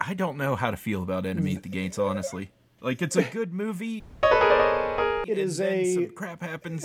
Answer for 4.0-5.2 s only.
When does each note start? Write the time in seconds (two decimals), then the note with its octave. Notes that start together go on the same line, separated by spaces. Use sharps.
4.23 C#5 D#5
4.31 A4 B4
4.41 G#4 A#4
4.50 C5 D5
4.59 C#5 D#5
4.98 G#4 A#4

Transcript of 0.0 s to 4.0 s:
I don't know how to feel about Enemy at the Gates, honestly. Like it's a good movie.